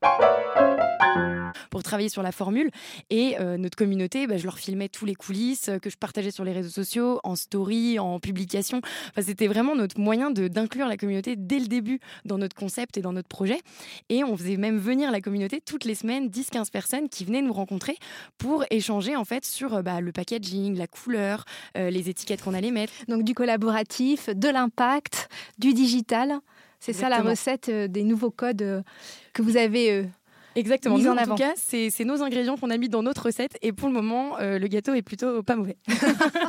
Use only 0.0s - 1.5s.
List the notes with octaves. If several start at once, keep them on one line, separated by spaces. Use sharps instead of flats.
C#5 F5 G5 G#5 C6 C#6
A#4 B4 C#5 D5 E5 F#5
C#4 C5 C#5 E5 F5
E5 F5
G5 A#5 C6 F#6 G#6 A6
F2